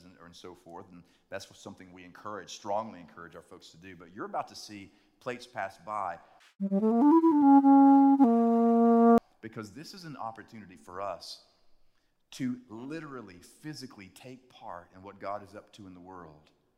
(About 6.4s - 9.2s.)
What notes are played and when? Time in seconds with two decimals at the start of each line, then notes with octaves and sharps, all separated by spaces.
6.60 G3
6.70 G3
6.81 A3
6.91 A#3
7.02 D4
7.11 E4
7.22 E4
7.32 D4
7.42 C#4
7.62 C#4
8.18 C#4
8.24 A#3